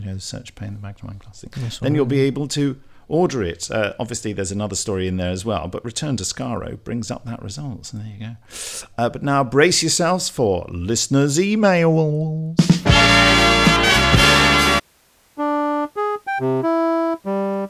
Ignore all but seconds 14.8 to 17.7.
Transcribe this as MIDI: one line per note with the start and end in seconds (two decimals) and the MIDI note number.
15.38 15.84 62
15.96 16.15 68
16.27 16.38 79
16.40 16.61 48
16.63 17.13 64
17.26 17.64 55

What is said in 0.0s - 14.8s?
You know, the search pane, the Magnum Classic. Yes, then you'll be able to order it. Uh, obviously, there's another story in there as well, but Return to Skaro brings up that result. So there you go. Uh, but now brace yourselves for listeners' emails.